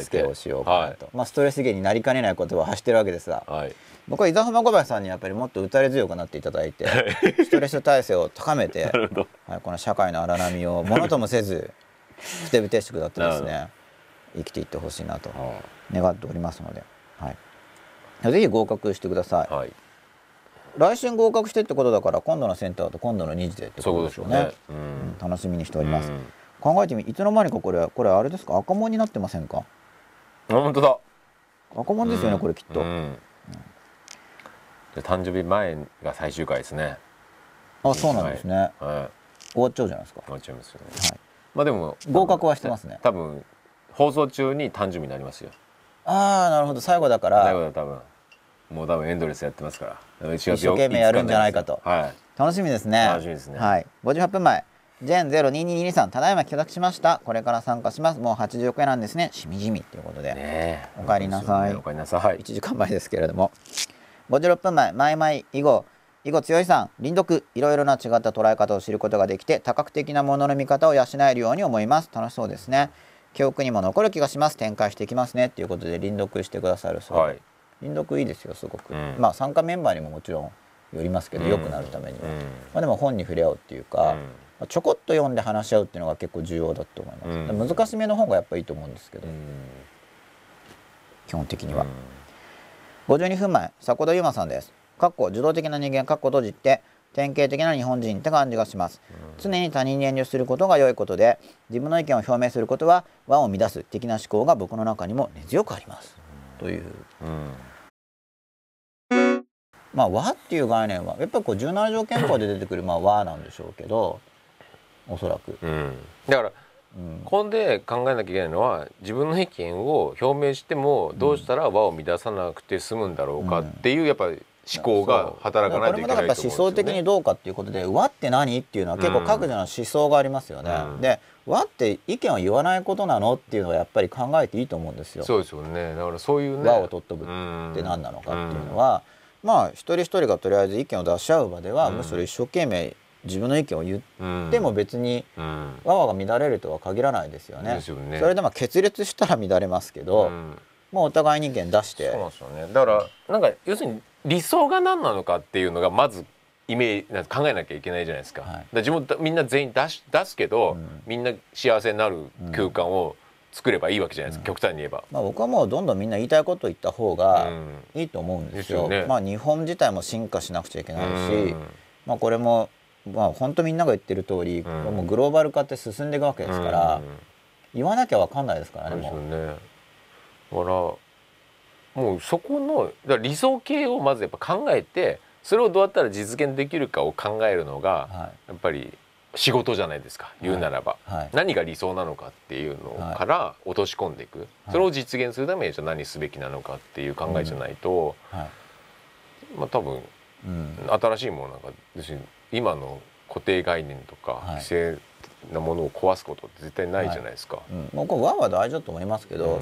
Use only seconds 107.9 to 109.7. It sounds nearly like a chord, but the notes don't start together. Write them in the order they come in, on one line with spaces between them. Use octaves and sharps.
B3 F#4 C#4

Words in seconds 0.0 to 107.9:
助けをしようかなと、まあストレス源になりかねない言葉を発してるわけですが僕は伊沢浜小林さんにやっぱりもっと打たれ強くなっていただいてストレス耐性を高めてはい、この社会の荒波をものともせずふてぶてしくだってですね生きていってほしいなとは願っておりますので、はい、ぜひ合格してください、はい 来週合格してってことだから今度のセンターと今度の2時でってそうことでしょうね。ねううん。ん楽しみにしております、うん。考えてみいつの間にかこれこれあれですか？赤門になってませんか？あ本当だ。赤門ですよね、うん。これきっと、誕生日前が最終回ですね。あそうなんですね。は終わっちゃうじゃないですか。い終わっちゃいますよね。はい。まあでも合格はしてますね。多分放送中に誕生日になりますよ。ああなるほど。最後だから。最後だ多分もう多分エンドレスやってますから。1月一生懸命やるんじゃないかと。はい。楽しみですね。楽しみですね。はい。58分前 ジェン0222さんただいま許諾しました。これから参加します。もう80億円なんですね。しみじみということで、ねえ。お帰りなさい。お帰りなさい。1時間前ですけれども。56分前マイマイ囲碁 強いさん輪読。いろいろな違った捉え方を知ることができて多角的なものの見方を養えるように思います。楽しそうですね。記憶にも残る気がします。展開していきますね。っていうことで輪読してくださるそうで、はい輪読いいですよすごく、うん。まあ参加メンバーにももちろんよりますけど良くなるためには、うん。まあ、でも本に触れ合うっていうか、うん。まあちょこっと読んで話し合うっていうのが結構重要だと思います、うん。難しめの方がやっぱいいと思うんですけど、うん。基本的には、52分前迫田悠馬さんです。かっこ受動的な人間かっこ閉じて典型的な日本人って感じがします、常に他人に遠慮することが良いことで自分の意見を表明することは和を乱す的な思考が僕の中にも根強くあります、という。うん